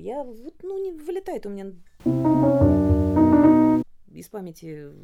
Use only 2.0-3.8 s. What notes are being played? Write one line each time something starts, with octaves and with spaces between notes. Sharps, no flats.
C3 E4
D#4
C3
C#4
F#2 D4
F#2
B2 D#4
D4
B2 D#4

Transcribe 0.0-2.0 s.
Я вот, ну, не вылетает у меня